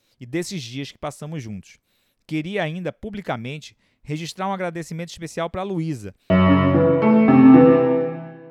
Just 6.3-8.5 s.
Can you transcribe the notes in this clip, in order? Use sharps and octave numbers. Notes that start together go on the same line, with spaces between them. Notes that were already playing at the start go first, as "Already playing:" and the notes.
Already playing: F#2
C#3
E3
A3
C3
E3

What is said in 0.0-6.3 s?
e desses dias que passamos juntos. Queria ainda publicamente registrar um agradecimento especial para Luísa,